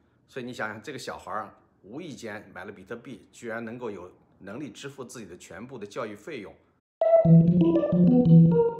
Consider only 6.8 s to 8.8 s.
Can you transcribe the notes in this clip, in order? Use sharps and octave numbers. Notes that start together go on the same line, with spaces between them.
E5
E3
F3
E4
D5
F3
B3
E3
A#4